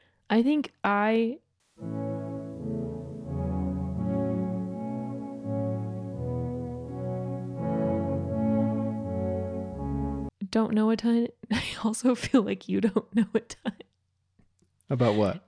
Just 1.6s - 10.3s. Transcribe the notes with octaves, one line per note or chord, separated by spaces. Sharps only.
A2 E3 C#4
E2 C#3 A3
E2 C#3 F#3 C#4
A2 F#3 C#4
B2 A3 C#4
A2 F#3 C#4
E2 B2 B3
B2 F#3 C#4
F#2 C#3 E3 A3 C#4
A2 A3 C#4
F#2 F#3 A3 C#4
C#2 C#3 A3 C#4